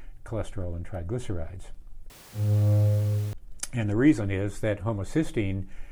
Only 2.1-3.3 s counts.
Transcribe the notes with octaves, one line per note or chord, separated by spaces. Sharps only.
G#2